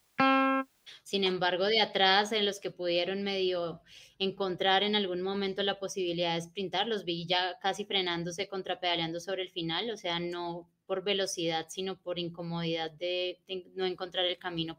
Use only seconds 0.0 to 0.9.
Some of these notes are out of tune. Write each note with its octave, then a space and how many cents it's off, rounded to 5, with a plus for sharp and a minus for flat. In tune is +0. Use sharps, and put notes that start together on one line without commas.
C4 +40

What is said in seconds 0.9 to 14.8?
Sin embargo, de atrás, en los que pudieron medio encontrar en algún momento la posibilidad de sprintar, los vi ya casi frenándose, contrapedaleando sobre el final, o sea, no por velocidad, sino por incomodidad de, no encontrar el camino